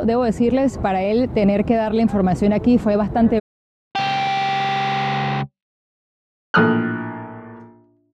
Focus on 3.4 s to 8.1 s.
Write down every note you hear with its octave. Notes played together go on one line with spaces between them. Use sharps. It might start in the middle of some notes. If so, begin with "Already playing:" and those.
C#2 G4
A#1 A2 D#6 F6 F#6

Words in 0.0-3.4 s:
debo decirles, para él tener que darle información aquí, fue bastante